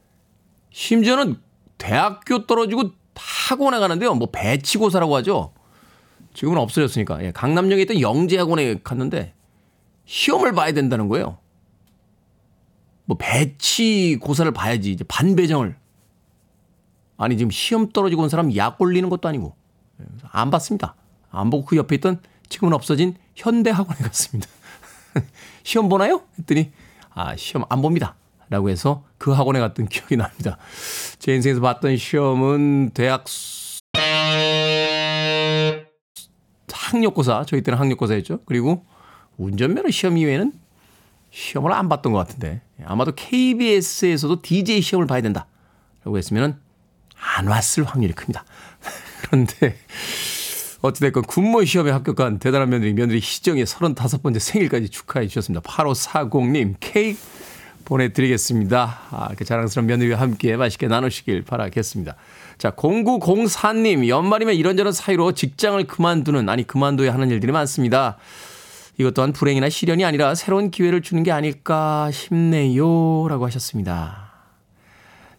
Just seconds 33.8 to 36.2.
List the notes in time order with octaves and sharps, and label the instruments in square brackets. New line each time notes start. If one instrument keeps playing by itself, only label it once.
[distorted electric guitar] A#4 D#5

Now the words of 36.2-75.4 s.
학력고사 저희 때는 학력고사였죠. 그리고 운전면허 시험 이외에는 시험을 안 봤던 것 같은데 아마도 KBS에서도 DJ 시험을 봐야 된다. 라고 했으면 안 왔을 확률이 큽니다. 그런데 어찌됐건 군무 시험에 합격한 대단한 며느리 며느리 희정의 35번째 생일까지 축하해 주셨습니다. 8540님 케이크 보내드리겠습니다. 아, 그 자랑스러운 며느리와 함께 맛있게 나누시길 바라겠습니다. 자, 0904님, 연말이면 이런저런 사유로 직장을 그만두는, 아니, 그만둬야 하는 일들이 많습니다. 이것 또한 불행이나 시련이 아니라 새로운 기회를 주는 게 아닐까 싶네요. 라고 하셨습니다.